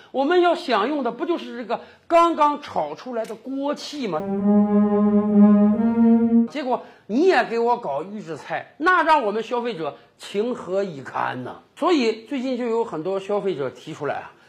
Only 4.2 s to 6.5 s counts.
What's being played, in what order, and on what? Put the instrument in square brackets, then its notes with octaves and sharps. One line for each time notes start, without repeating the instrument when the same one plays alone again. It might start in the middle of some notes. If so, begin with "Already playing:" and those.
Already playing: [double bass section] G3
G#3
G#3
A#3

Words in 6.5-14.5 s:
结果你也给我搞预制菜，那让我们消费者情何以堪呢？所以最近就有很多消费者提出来啊。